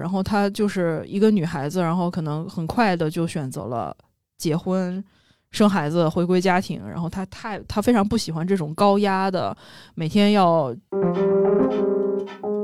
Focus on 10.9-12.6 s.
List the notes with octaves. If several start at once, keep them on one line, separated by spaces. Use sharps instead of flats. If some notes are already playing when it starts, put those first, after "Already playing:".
G3
F3
G3
G3
G#3
C4
G#3
G3
G#3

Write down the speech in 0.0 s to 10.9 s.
然后他就是一个女孩子，然后可能很快的就选择了。结婚、生孩子、回归家庭，然后他太他非常不喜欢这种高压的，每天要